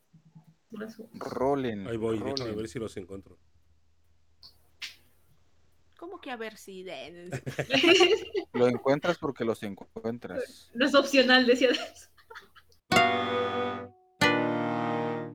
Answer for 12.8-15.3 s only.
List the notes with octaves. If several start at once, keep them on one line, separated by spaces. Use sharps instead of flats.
G2 A#2 B3 F#4 F5
A#2 D#3 D4 B4